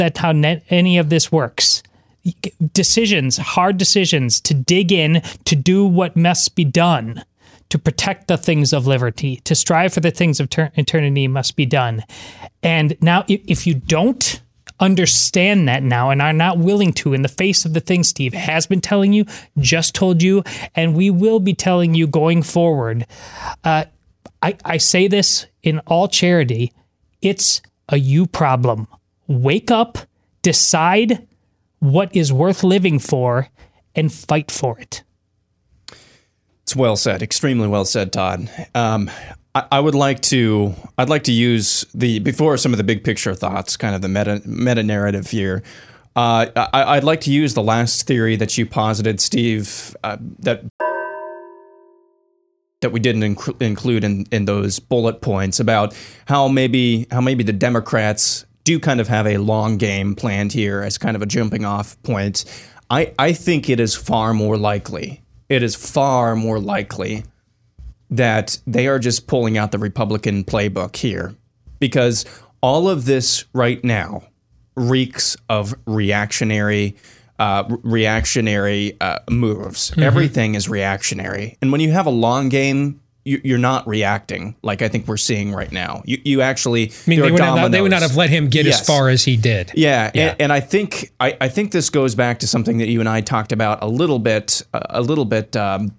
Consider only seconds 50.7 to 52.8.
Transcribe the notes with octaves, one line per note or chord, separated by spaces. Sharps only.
F4 G4 C#5 D#5 A#5 B5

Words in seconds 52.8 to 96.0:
that we didn't inc- include in, in those bullet points about how maybe how maybe the Democrats do kind of have a long game planned here as kind of a jumping off point. I, I think it is far more likely. It is far more likely that they are just pulling out the Republican playbook here because all of this right now reeks of reactionary uh, reactionary uh, moves. Mm-hmm. Everything is reactionary, and when you have a long game, you, are not reacting like I think we're seeing right now. You, you actually, I mean, they would, not, they would, not, have let him get yes. as far as he did. Yeah, yeah. And, and, I think I, I, think this goes back to something that you and I talked about a little bit, a little bit um,